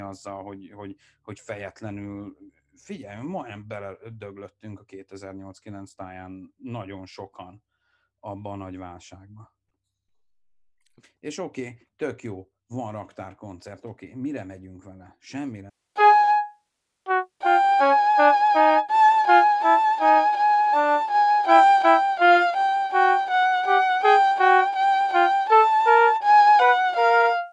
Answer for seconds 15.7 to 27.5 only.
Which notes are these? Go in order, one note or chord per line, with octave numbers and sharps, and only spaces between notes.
G#4 G#5
F#4
F4 G5
C#4 G#5
D4
D#4
A5
F4 G#5
E4 A5
D#4 G#5
G#5
D4 A5
G#5
E4 G5
E4 G5
F4 F5
G5
F#4 G5
F#5
G4 F#5
G#4 G5
F#4 G5
G5
F4 G5
A4 A5
A#4
G#5
B4 F#5
A#4 F5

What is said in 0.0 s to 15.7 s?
azzal, hogy, hogy, hogy fejetlenül figyelj, majdnem beledöglöttünk a 2008-9 táján nagyon sokan abban a nagy válságban. És oké, okay, tök jó, van raktárkoncert, oké, okay, mire megyünk vele? Semmire